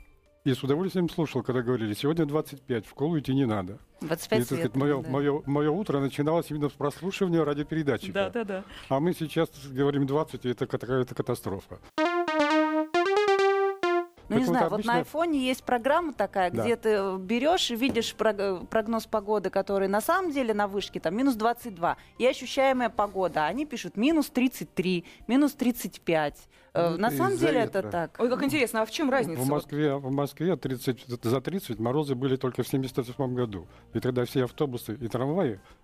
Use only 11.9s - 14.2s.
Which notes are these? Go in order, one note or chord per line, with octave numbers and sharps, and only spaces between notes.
D#4
F4
D#4
D4
D#4
F4
G4
G#4
G4
G4
F4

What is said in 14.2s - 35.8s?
Ну, не Поэтому знаю, это вот на айфоне есть программа такая, Да. где ты берешь и видишь прог- прогноз погоды, который на самом деле на вышке там минус 22, и ощущаемая погода. Они пишут минус 33, минус 35. Э, Ну, на это самом деле это ветра. так. Ой, как интересно, а в чем разница? В? Москве, в Москве 30, за 30 морозы были только в 78 году. И тогда все автобусы и трамваи